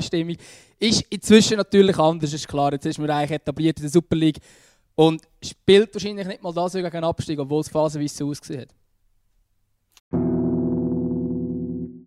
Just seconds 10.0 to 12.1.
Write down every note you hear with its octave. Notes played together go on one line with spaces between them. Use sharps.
F2 B2 E3